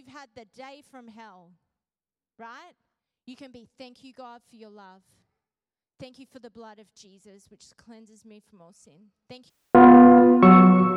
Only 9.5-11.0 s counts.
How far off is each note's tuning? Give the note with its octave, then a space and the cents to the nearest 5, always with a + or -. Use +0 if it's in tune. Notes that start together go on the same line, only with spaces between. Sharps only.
B3 +0 F4 +15
F#3 +0 C#6 +0 E6 +0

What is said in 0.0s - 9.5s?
you've had the day from hell, right? You can be, thank you, God, for your love. Thank you for the blood of Jesus, which cleanses me from all sin. Thank